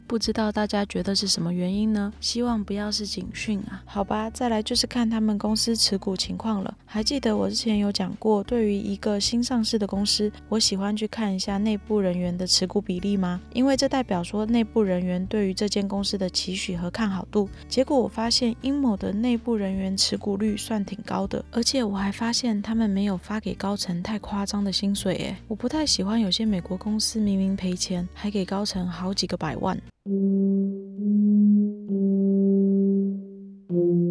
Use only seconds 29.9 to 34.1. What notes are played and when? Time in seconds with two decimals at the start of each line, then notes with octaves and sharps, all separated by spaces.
30.07 G3
30.98 G#3
31.89 G3
33.71 F3